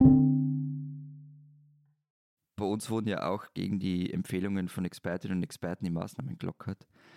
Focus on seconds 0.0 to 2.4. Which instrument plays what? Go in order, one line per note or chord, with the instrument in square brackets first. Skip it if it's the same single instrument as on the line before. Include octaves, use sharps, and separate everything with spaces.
[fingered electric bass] D3 C4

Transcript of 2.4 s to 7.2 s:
bei uns wurden ja auch gegen die Empfehlungen von Expertinnen und Experten die Maßnahmen gelockert.